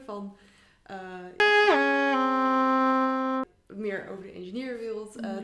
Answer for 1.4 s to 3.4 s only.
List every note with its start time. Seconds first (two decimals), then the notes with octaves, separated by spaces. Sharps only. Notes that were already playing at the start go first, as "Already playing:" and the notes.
Already playing: G#4
1.74 C#4
2.13 C4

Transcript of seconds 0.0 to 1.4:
van eh,